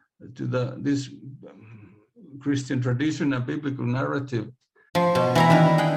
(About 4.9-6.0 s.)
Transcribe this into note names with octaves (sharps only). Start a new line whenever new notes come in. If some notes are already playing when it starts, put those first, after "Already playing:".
F3
B2
E3 E4 A#5
D#3 D4 E4 B4
G#4 F#5 G5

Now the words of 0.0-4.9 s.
to the this Christian tradition and biblical narrative,